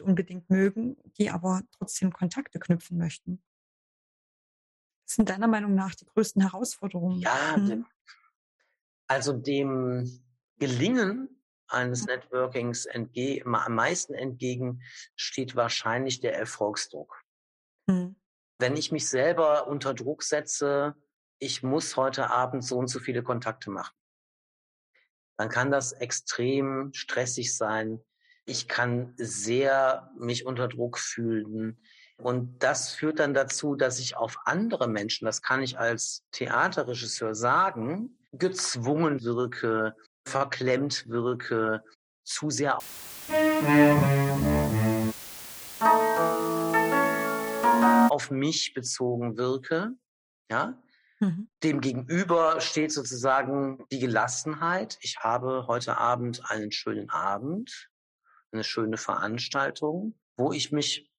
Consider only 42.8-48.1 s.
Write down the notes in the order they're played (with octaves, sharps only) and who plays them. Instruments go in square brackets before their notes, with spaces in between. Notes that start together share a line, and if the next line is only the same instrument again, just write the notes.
[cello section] D#4
D3
C#3
D2
A2
[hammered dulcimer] A3 D#4
E3
A4
C#4
A#3 F4
A#2 D#4 D#5 F#5